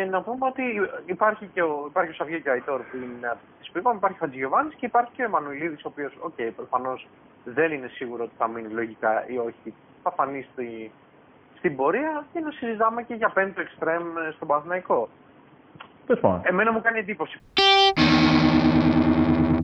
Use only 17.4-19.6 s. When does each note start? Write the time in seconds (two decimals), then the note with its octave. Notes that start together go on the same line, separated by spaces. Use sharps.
17.59 G4
17.98 E2 D#3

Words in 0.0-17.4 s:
να πούμε ότι υπάρχει και ο, υπάρχει ο Σαβιέ Αϊτόρ που είναι αυτή που είπαμε, υπάρχει ο Χατζηγιοβάνης και υπάρχει και ο Εμμανουηλίδης, ο οποίος, OK, okay, προφανώς δεν είναι σίγουρο ότι θα μείνει λογικά ή όχι. Θα φανεί στη, στην πορεία και να συζητάμε και για πέμπτο εξτρέμ στον Παναθηναϊκό. Εμένα μου κάνει εντύπωση